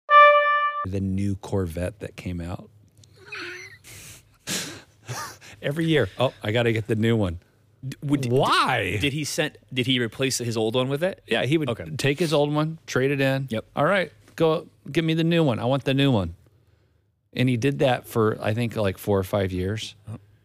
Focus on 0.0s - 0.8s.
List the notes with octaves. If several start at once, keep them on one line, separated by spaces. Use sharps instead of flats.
D5